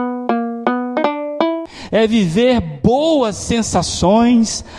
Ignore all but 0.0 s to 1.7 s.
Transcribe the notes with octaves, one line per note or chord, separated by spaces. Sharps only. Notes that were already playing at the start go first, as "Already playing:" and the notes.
Already playing: B3
A#3
B3
D#4
D4
E4